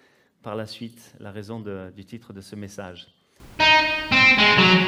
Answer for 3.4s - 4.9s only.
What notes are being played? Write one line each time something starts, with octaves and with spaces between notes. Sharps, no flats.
D#4
C4
G#3
F#3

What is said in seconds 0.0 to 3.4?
par la suite la raison du titre de ce message.